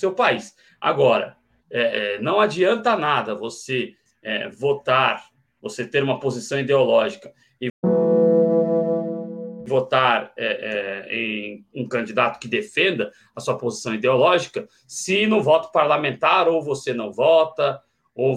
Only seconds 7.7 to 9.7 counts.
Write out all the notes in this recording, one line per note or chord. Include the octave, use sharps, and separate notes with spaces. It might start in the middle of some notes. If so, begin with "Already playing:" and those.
E3 F#3 A3